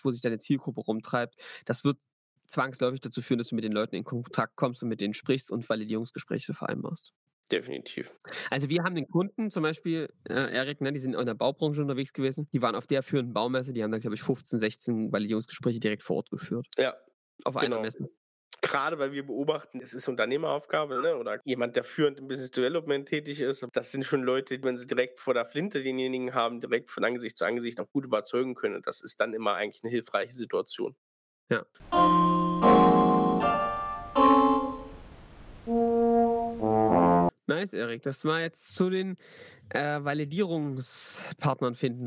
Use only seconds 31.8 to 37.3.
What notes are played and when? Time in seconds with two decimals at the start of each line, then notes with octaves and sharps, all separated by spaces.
31.92 F3 D#4 F4
32.62 D#3 F3 F#3 G#3 A#3 C4
33.40 D5 F5 G5 A5
34.16 C4 C#4 A4
35.69 A#3
36.61 A2
36.90 F2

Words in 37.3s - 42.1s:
nice, Erik. Das war jetzt zu den äh, Validierungspartnern finden.